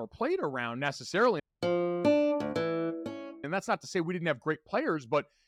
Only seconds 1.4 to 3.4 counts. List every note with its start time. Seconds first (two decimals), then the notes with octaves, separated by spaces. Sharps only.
1.63 F3
2.05 D4
2.40 D2
2.56 E3
3.06 C#4